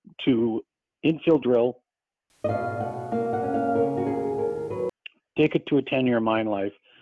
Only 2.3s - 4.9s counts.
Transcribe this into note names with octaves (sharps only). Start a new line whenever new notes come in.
D#5
B2 F5
B2 F#5
A#3 F5
F#5
C#4
F5
C#3 A#4
F#4
D#2 G#4
D#2 A#4
F#3 B4